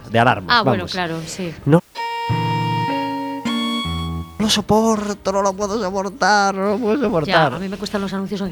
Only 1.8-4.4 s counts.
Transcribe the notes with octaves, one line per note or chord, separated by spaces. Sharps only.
A#4
A#2 D3 E3
C#4 C5 C#5
A#3 D4 C#6
E2